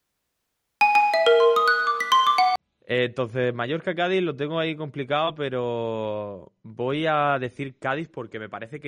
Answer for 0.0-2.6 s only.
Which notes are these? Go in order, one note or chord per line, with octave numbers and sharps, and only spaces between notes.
G#5
G#5
E5
A#4
C6
D#6
F#6
D6
B6
C6
D6
F#5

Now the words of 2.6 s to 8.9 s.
entonces, Mallorca-Cádiz lo tengo ahí complicado, pero voy a decir Cádiz porque me parece que